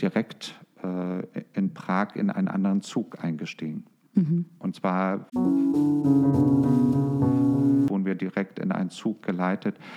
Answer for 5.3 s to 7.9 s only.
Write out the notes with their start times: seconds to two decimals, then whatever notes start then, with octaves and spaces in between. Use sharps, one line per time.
5.33 F#3 B3
5.45 E3 C#4
5.74 D3 D4
6.04 C#3 C#4
6.23 C#3
6.33 B2 C#4
6.40 D4
6.48 C#4
6.63 C#3 B3
6.93 C#3 C#4
7.22 B2
7.52 C#3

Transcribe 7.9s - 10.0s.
wurden wir direkt in einen Zug geleitet,